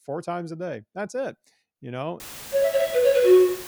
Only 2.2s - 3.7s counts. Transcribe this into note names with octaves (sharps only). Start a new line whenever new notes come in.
C#5
E5
C#5
E5
B4
C#5
B4
F#4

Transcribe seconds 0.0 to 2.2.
four times a day that's it you know